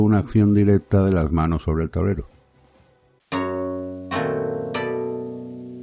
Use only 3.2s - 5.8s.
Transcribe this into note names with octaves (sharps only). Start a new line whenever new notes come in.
F#2 F#4 C#5 A#5
A#2 D#3 A3 C4 F#4
B2 A4 D5 D#5 B5